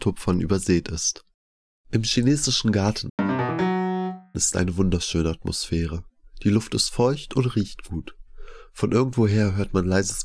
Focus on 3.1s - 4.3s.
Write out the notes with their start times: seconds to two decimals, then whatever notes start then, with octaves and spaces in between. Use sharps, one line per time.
3.19 G2
3.29 C3
3.39 B2
3.49 E3
3.59 F#3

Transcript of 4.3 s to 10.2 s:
ist eine wunderschöne Atmosphäre. Die Luft ist feucht und riecht gut. Von irgendwoher hört man leises